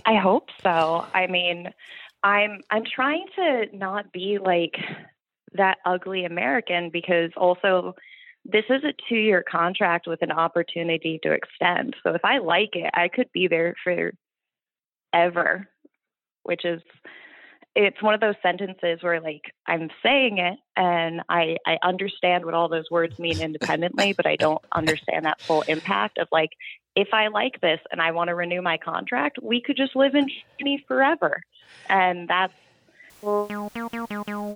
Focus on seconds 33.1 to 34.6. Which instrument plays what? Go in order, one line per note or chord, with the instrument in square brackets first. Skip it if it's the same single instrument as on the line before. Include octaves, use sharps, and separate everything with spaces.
[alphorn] G#3
[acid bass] G#3
A#3
A#3
G#3
G#3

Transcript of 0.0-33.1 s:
I hope so. I mean, I'm I'm trying to not be like that ugly American because also this is a two year contract with an opportunity to extend. So if I like it, I could be there for ever, which is it's one of those sentences where like I'm saying it and I I understand what all those words mean independently, but I don't understand that full impact of like if I like this and I want to renew my contract, we could just live in Germany forever. And that's